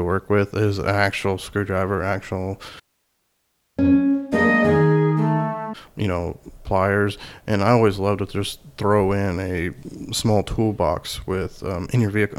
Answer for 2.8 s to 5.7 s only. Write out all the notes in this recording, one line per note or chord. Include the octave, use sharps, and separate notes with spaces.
C#4
G#3 A#3 D4 D#5
D#3 G#4
A3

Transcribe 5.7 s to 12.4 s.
you know pliers. And I always love to just throw in a small toolbox with um, in your vehicle.